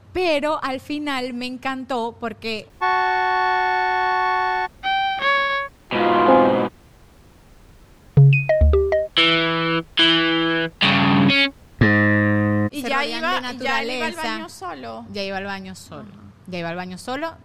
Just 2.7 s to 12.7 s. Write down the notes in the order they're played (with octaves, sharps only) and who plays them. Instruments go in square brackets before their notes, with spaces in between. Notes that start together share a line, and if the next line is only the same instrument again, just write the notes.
[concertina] F#4 A5 C#6
[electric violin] G5
C#5
[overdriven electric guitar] G#2 B2 [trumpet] F4
[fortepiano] C4 G#5
[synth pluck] C#3
D#7
D#5
D2
G4
D#5
[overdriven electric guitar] E3
E3
G2 C#3
C#4
[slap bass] G#2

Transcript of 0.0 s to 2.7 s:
Pero al final me encantó porque.